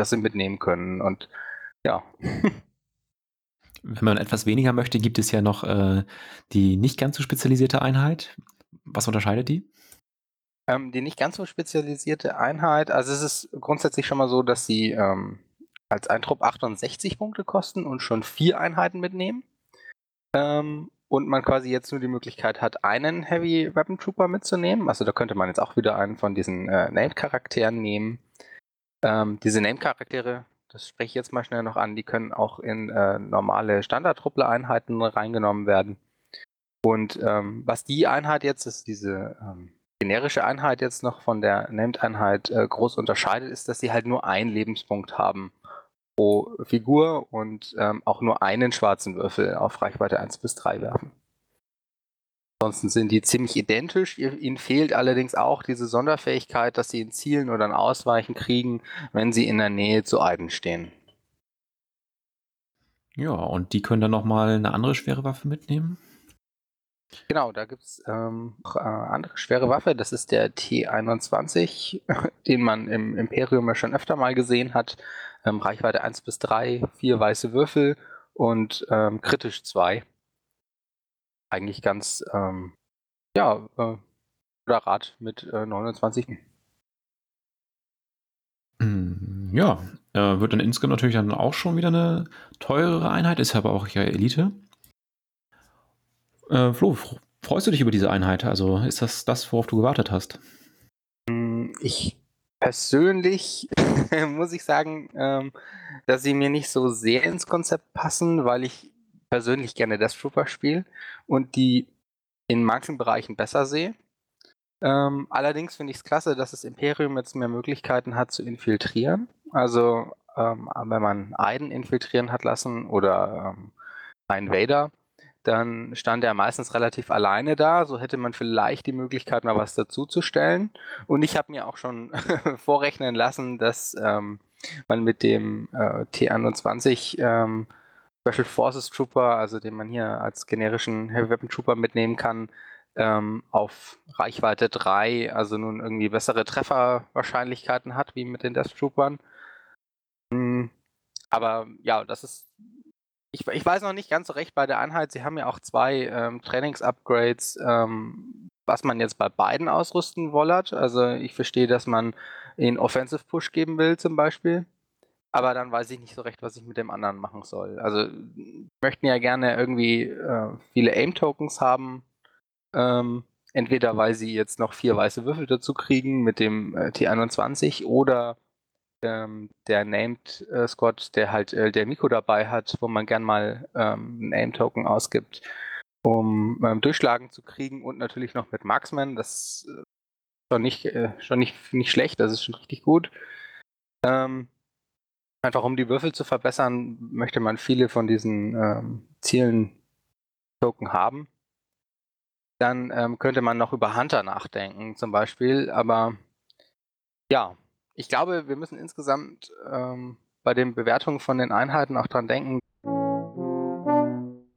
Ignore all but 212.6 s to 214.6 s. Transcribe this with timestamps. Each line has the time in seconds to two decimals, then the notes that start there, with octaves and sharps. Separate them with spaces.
212.85 A2 E3 C#4
213.35 C3 F3
213.84 B2 D4